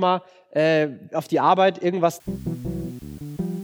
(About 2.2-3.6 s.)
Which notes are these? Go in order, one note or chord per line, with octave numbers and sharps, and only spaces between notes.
C2 F3 G3
B2 E3 F#3
C2 E3 F#3
B2
D2
D3
F3 G3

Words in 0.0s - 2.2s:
mal äh, auf die Arbeit irgendwas